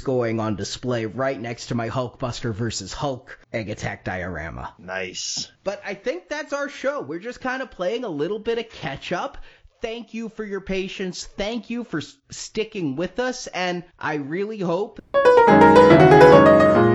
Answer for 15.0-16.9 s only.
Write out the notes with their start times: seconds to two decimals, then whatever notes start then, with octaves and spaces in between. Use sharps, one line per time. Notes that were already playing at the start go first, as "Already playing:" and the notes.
15.14 C#5
15.25 B4
15.37 A#4
15.47 F#2 D#3 G#3 G#4
15.61 A#4
15.76 B4
15.90 D#2 C#3 E3 E4
16.00 F#4
16.11 G#4
16.21 B4
16.31 F#2 D#3 G#3 C#5
16.46 D#5
16.60 D#5
16.75 A#2 G#3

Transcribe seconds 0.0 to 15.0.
going on display right next to my Hulkbuster versus Hulk Egg Attack diorama. Nice. But I think that's our show. We're just kind of playing a little bit of catch up. Thank you for your patience. Thank you for sticking with us. And I really hope